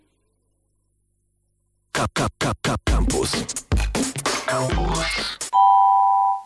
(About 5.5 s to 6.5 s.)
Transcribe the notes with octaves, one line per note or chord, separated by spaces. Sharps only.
G5 A5 B5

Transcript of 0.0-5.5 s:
Kap, kap, kap, kap, kampus. Kampus.